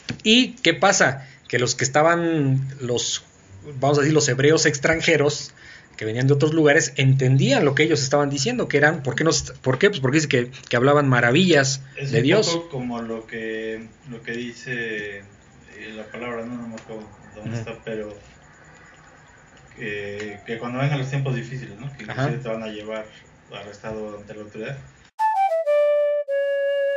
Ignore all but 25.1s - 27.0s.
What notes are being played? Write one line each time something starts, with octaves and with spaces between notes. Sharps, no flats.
A5
G5
E5
D5
C#5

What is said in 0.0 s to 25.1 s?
¿Y qué pasa? Que los que estaban, los, vamos a decir, los hebreos extranjeros, que venían de otros lugares, entendían lo que ellos estaban diciendo, que eran, ¿por qué? Nos, ¿por qué? Pues porque dice que, que hablaban maravillas Es de un Dios. poco como lo que, lo que dice eh, la palabra, no, no me acuerdo dónde Ujú. está, pero que, que cuando vengan los tiempos difíciles, ¿no? que inclusive te van a llevar arrestado ante la autoridad,